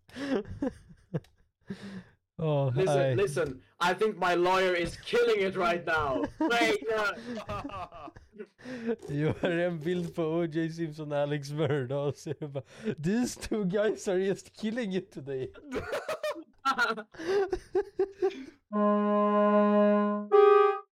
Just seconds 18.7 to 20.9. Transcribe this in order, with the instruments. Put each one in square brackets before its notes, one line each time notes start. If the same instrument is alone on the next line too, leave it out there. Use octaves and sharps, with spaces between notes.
[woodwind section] G#3
G4 G#4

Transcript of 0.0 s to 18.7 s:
Åh, Listen, nej. listen. I think my lawyer is killing it right now. Wait, har en bild på O.J. Simpson och Alex Murdoch och så bara These two guys are just killing it today.